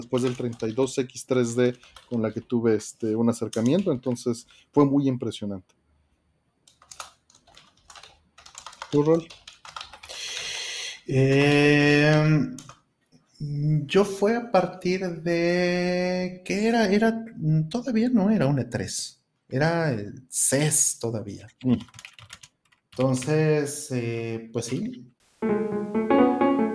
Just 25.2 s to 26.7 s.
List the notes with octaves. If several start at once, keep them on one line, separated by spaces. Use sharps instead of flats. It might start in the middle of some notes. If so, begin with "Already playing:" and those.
A3
G#3
G#3
A3
C#4
B3
C#4
A3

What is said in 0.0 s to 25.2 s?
después del 32X3D con la que tuve este, un acercamiento, entonces fue muy impresionante. ¿Tu rol? Eh, yo fue a partir de. ¿Qué era? Era. Todavía no era un E3. Era el CES todavía. Mm. Entonces, eh, pues sí.